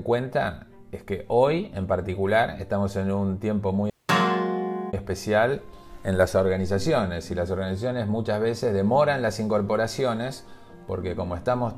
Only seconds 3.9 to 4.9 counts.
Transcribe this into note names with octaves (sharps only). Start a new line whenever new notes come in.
F#3 G#3 A#3 F4 F#4 A5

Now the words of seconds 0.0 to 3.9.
cuenta es que hoy en particular estamos en un tiempo muy